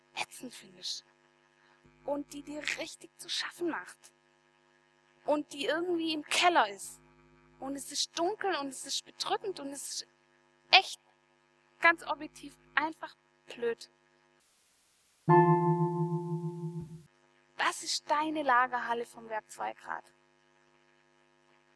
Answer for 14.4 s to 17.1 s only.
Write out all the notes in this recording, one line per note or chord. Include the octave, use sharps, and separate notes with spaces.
D#3 E3 F4 A5 C6